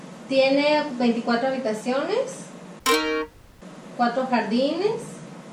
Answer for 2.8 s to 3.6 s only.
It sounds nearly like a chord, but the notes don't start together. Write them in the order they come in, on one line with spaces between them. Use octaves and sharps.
C4 A#4 D#4 C#4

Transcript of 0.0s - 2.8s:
Tiene 24 habitaciones,